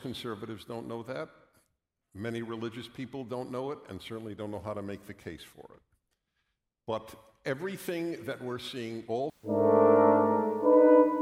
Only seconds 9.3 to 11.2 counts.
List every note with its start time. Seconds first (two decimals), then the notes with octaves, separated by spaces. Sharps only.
9.46 G#2 A3 D4 A4 A#4
10.63 D4 D#4 B4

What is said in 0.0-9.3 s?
conservatives don't know that. Many religious people don't know it, and certainly don't know how to make the case for it. But everything that we're seeing, all